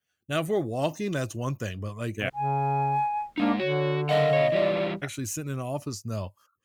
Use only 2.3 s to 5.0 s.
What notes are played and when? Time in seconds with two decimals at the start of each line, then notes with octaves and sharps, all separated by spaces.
2.35 C#3 G#5
3.38 G#3 A#3 D4 D#4
3.59 D3 F#4 C#5
4.09 C#3 A#4 D#5 F5 F#5
4.33 B2 C#5
4.52 E3 G3 F4 D5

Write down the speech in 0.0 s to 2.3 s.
Now, if we're walking, that's one thing, but like Yeah.